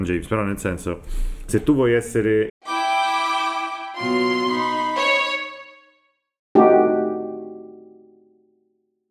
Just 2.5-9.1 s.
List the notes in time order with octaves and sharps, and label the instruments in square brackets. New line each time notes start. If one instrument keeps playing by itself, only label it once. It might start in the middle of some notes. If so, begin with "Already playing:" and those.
[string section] E4 G5 [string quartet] D6
[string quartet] B2 F#3 F4 [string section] C6
[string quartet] D#4 B5
[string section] C#5
[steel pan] A3 D#4 F#4 G4